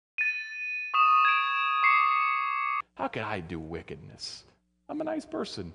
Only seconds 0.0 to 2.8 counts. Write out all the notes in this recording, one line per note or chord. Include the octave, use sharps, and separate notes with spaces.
A6 D#7
C#6 D#6 E7
G#6 D7
C#6 D6 C7 C#7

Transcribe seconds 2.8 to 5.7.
How can I do wickedness? I'm a nice person.